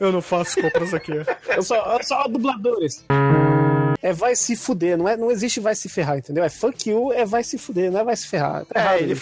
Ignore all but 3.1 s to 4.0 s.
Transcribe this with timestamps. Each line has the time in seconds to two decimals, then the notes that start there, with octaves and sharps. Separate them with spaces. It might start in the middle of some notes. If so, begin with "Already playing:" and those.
Already playing: C#3
3.30 D#3